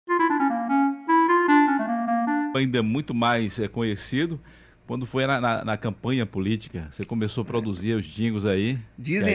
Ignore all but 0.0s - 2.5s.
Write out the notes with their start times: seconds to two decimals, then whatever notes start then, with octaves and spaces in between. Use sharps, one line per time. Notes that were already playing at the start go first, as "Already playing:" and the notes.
0.10 F4
0.19 E4
0.30 D4
0.40 C#4
0.50 A#3
0.69 C#4
1.09 E4
1.29 F4
1.48 D4
1.67 C#4
1.79 A3
1.88 A#3
2.07 A#3
2.27 D4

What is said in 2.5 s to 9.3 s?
ainda muito mais é, conhecido quando foi na, na, na, campanha política, você começou a produzir os jingles aí. Dizem,